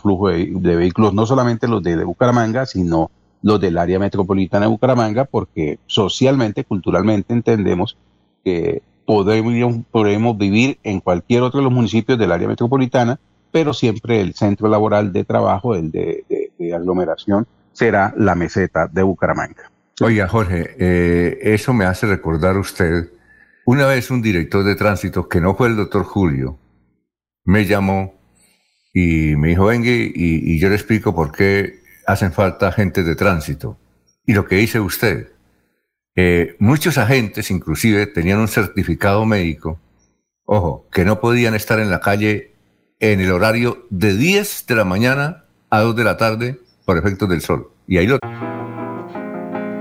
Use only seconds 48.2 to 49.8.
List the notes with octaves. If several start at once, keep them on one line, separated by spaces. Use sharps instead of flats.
A#2
G3 B3 E4
A#2
G3 B3 E4
F3
G#3 C4
F3
G#3 C4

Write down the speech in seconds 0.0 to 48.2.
flujo de, vehículos, no solamente los de, Bucaramanga, sino los del área metropolitana de Bucaramanga, porque socialmente, culturalmente entendemos que podemos, podemos vivir en cualquier otro de los municipios del área metropolitana, pero siempre el centro laboral de trabajo, el de, aglomeración, será la meseta de Bucaramanga. Oiga, Jorge, eh, eso me hace recordar usted una vez un director de tránsito, que no fue el doctor Julio, me llamó y me dijo, venga, y, yo le explico por qué hacen falta agentes de tránsito. Y lo que dice usted, eh, muchos agentes inclusive tenían un certificado médico, ojo, que no podían estar en la calle en el horario de 10 de la mañana a 2 de la tarde por efectos del sol. Y ahí lo